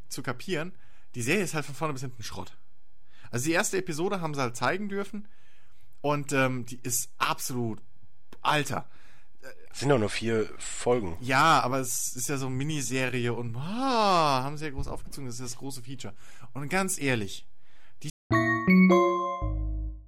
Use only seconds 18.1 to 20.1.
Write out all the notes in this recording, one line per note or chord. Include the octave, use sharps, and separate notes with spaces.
A#2 E4 C#6 A#6
F#3 C#7
F4 C#5 C6
G#1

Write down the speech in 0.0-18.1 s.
zu kapieren. Die Serie ist halt von vorne bis hinten Schrott. Also die erste Episode haben sie halt zeigen dürfen und ähm, die ist absolut Alter. Es sind doch nur vier Folgen. Ja, aber es ist ja so eine Miniserie und ah, haben sie ja groß aufgezogen, das ist das große Feature. Und ganz ehrlich, die